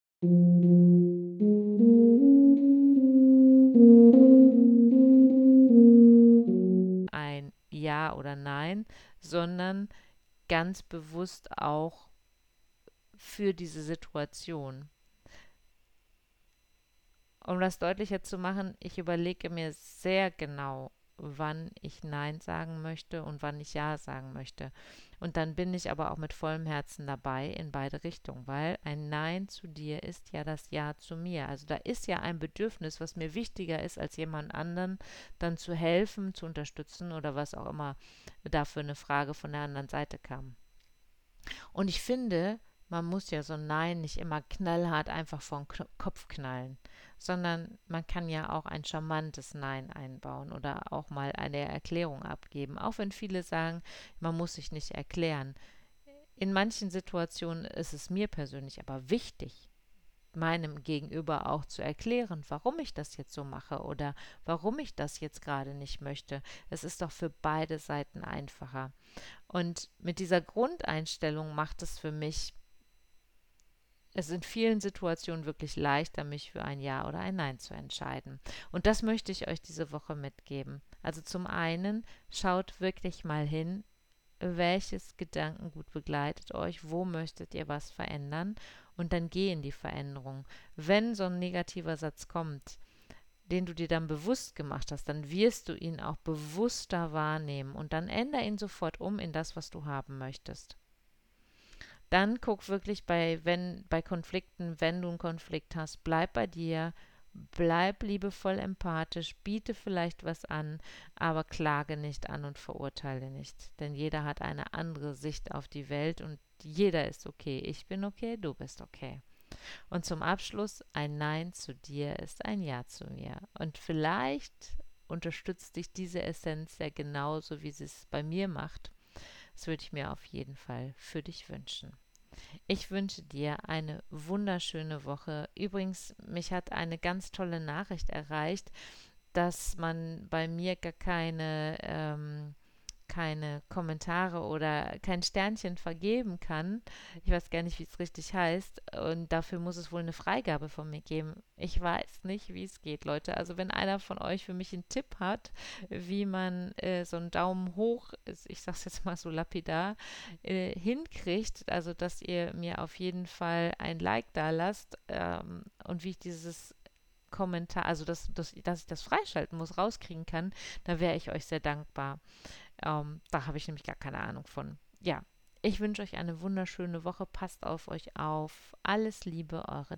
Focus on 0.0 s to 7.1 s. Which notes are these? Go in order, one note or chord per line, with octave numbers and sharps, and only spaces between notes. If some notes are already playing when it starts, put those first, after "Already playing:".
F3
F3
G#3
A#3
C#4
C#4
C4
A#3
C4
A#3
C4
C4
A#3
F#3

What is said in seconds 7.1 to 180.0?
ein Ja oder Nein, sondern ganz bewusst auch für diese Situation. Um das deutlicher zu machen, ich überlege mir sehr genau, wann ich Nein sagen möchte und wann ich Ja sagen möchte. Und dann bin ich aber auch mit vollem Herzen dabei in beide Richtungen, weil ein Nein zu dir ist ja das Ja zu mir. Also da ist ja ein Bedürfnis, was mir wichtiger ist, als jemand anderen dann zu helfen, zu unterstützen oder was auch immer dafür eine Frage von der anderen Seite kam. Und ich finde, man muss ja so ein Nein nicht immer knallhart einfach vor den Kopf knallen, sondern man kann ja auch ein charmantes Nein einbauen oder auch mal eine Erklärung abgeben, auch wenn viele sagen, man muss sich nicht erklären. In manchen Situationen ist es mir persönlich aber wichtig, meinem Gegenüber auch zu erklären, warum ich das jetzt so mache oder warum ich das jetzt gerade nicht möchte. Es ist doch für beide Seiten einfacher. Und mit dieser Grundeinstellung macht es für mich es in vielen Situationen wirklich leichter, mich für ein Ja oder ein Nein zu entscheiden. Und das möchte ich euch diese Woche mitgeben. Also zum einen schaut wirklich mal hin, welches Gedankengut begleitet euch, wo möchtet ihr was verändern und dann geh in die Veränderung. Wenn so ein negativer Satz kommt, den du dir dann bewusst gemacht hast, dann wirst du ihn auch bewusster wahrnehmen und dann ändere ihn sofort um in das, was du haben möchtest dann guck wirklich bei, wenn, bei Konflikten, wenn du einen Konflikt hast, bleib bei dir, bleib liebevoll empathisch, biete vielleicht was an, aber klage nicht an und verurteile nicht. Denn jeder hat eine andere Sicht auf die Welt und jeder ist okay. Ich bin okay, du bist okay. Und zum Abschluss, ein Nein zu dir ist ein Ja zu mir. Und vielleicht unterstützt dich diese Essenz ja genauso, wie sie es bei mir macht. Das würde ich mir auf jeden Fall für dich wünschen. Ich wünsche dir eine wunderschöne Woche. Übrigens, mich hat eine ganz tolle Nachricht erreicht, dass man bei mir gar keine ähm, keine Kommentare oder kein Sternchen vergeben kann. Ich weiß gar nicht, wie es richtig heißt. Und dafür muss es wohl eine Freigabe von mir geben. Ich weiß nicht, wie es geht, Leute. Also wenn einer von euch für mich einen Tipp hat, wie man äh, so einen Daumen hoch, ich sag's jetzt mal so lapidar, äh, hinkriegt, also dass ihr mir auf jeden Fall ein Like da lasst ähm, und wie ich dieses Kommentar, also dass, dass, dass ich das freischalten muss, rauskriegen kann, da wäre ich euch sehr dankbar. Ähm, da habe ich nämlich gar keine Ahnung von. Ja, ich wünsche euch eine wunderschöne Woche. Passt auf euch auf. Alles Liebe, eure